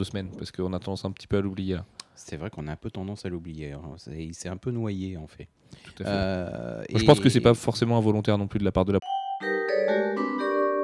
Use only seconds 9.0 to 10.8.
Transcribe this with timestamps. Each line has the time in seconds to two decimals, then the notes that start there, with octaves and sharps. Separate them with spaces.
9.02 F#5 G5
9.40 G3 D#4 G4 A#4 B4
9.68 G#4 A4 B4 C#5 D5
9.88 G#3 A3 F#4 G4 A#4 G#5
10.16 C4 D4 B4 B5 D6
10.38 D4 G4 A#4 D5 C#6